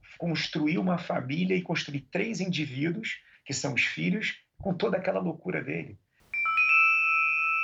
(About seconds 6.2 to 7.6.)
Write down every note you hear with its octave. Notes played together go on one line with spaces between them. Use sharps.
D7
E6
D#7
E7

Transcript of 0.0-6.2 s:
construir uma família e construir três indivíduos, que são os filhos, com toda aquela loucura dele.